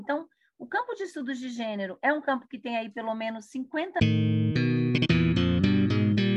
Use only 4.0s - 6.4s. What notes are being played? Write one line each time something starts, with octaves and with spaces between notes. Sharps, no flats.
A2 D#3
B2
D3
D#3
E2 A#2 E3
F2 F3
G2 B2 G3
G#2 G#3
A#2 G3